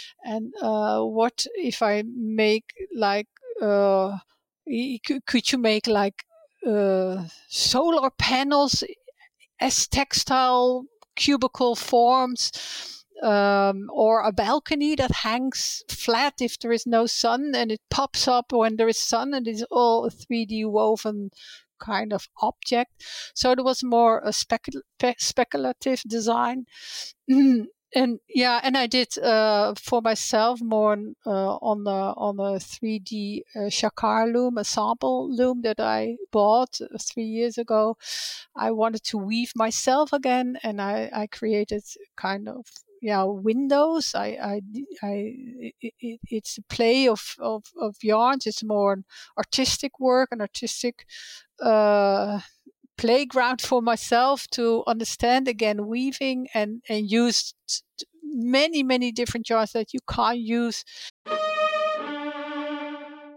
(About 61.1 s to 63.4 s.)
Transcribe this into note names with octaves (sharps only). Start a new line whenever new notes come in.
D#5
D4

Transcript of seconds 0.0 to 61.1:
And uh, what if I make like uh, could you make like uh, solar panels as textile cubical forms um, or a balcony that hangs flat if there is no sun and it pops up when there is sun and it's all a 3D woven kind of object. So there was more a specul- speculative design. and yeah, and I did uh, for myself more uh, on the on a 3D uh, Jacquard loom, a sample loom that I bought uh, three years ago. I wanted to weave myself again, and I, I created kind of yeah windows. I I, I it, it's a play of, of of yarns. It's more an artistic work, an artistic uh, playground for myself to understand again weaving and, and use many, many different jars that you can't use